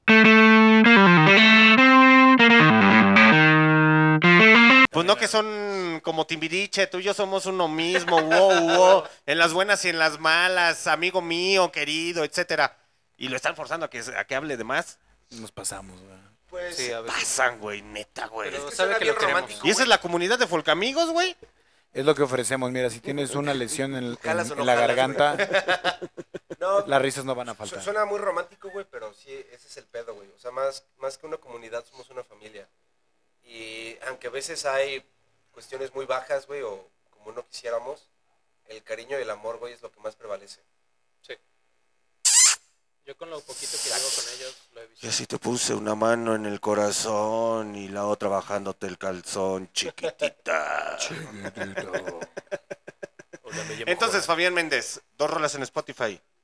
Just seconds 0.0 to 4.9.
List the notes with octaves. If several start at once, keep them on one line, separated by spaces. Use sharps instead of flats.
A3
A3
A#3
G3
F3
D#3
G3
A3
C4
A#3
A#3
D#3
A2
G2
A2
G2
A2
D#3
F3
A3
A#3
C4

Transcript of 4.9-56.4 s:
Pues no que son como Timbiriche, tú y yo somos uno mismo, wow, wow, en las buenas y en las malas, amigo mío, querido, etcétera. Y lo están forzando a que, a que hable de más. Nos pasamos, güey. Pues Sí, a veces. Pasan, güey, neta, güey. Pero que sabe suena que lo bien queremos. romántico. ¿Y esa es la comunidad de Folcamigos, güey? Es lo que ofrecemos. Mira, si tienes una lesión en, el- ¿Jalas en- o no en la jalas, garganta, no, las risas no van a faltar. suena muy romántico, güey, pero sí, ese es el pedo, güey. O sea, más, más que una comunidad, somos una familia. Y aunque a veces hay cuestiones muy bajas, güey, o como no quisiéramos, el cariño y el amor, güey, es lo que más prevalece. Yo con lo poquito que llevo con ellos lo he visto. Y así te puse una mano en el corazón y la otra bajándote el calzón, chiquitita. Entonces. Fabián Méndez, dos rolas en Spotify.